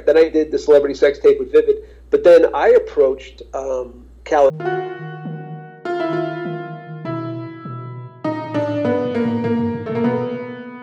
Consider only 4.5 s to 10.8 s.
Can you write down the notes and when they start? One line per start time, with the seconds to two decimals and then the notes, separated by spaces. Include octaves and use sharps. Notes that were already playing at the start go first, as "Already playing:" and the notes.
Already playing: D#3
4.60 F4
4.65 F#4
5.25 D#3
5.85 F4
6.00 E4
6.13 F4
6.45 D#3
7.05 B2 E4
7.65 B2
8.24 A#2 D#4
8.54 A2 D4
8.84 G#2 B3
9.05 G#2
9.15 A#3
9.24 A2
9.44 G#2 A#3
9.59 G2
9.74 G#2
9.86 B2 A3
9.95 A#3
10.04 B2 B3